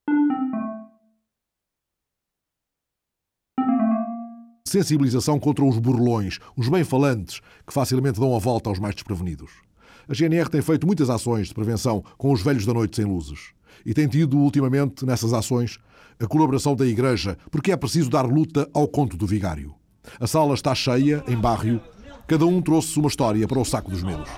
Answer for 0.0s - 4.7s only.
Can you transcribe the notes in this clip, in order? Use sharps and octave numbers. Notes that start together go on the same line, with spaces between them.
D4
C4
A3
C4
A#3
A3
A#3